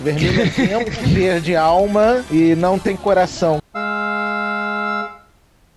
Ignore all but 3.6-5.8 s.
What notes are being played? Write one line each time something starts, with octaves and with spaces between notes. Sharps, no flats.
G#3 F5 E6